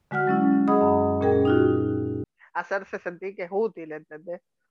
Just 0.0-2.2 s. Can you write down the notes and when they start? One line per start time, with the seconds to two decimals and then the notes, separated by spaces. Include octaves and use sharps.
0.11 D3 G#3 F#4 F#5 F6
0.27 F#3 C#4 E4
0.68 G#4 D#5 F#5 B5 D#6
0.81 F#2
1.21 A#2 C#4 G#4 A#4 G5
1.45 D#4 F4 F#4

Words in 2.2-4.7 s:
hacerse sentir que es útil, ¿entendés?